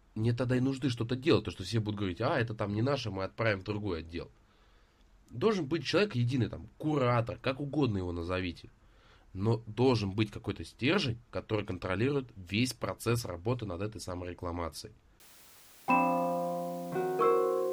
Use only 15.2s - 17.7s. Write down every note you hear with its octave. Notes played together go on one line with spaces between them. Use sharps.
F3 C4 D4 G5 B5 E7
D#3 F#4
E4 A#4 C5 C#6 E6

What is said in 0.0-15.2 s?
нет тогда и нужды что-то делать. То, что все будут говорить, а, это там не наше, мы отправим в другой отдел. Должен быть человек единый, там, куратор, как угодно его назовите. Но должен быть какой-то стержень, который контролирует весь процесс работы над этой самой рекламацией.